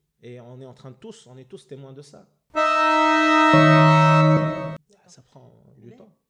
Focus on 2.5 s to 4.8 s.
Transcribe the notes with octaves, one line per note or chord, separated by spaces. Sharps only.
D#4 E5
D#3 C#5